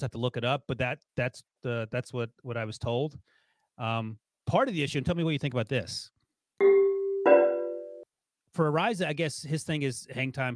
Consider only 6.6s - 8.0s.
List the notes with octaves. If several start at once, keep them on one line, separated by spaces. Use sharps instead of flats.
G4
F4 B4 D5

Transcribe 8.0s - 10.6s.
For Araiza, I guess his thing is hang time.